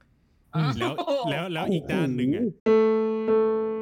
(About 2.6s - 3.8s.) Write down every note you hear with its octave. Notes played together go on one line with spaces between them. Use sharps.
A3
A3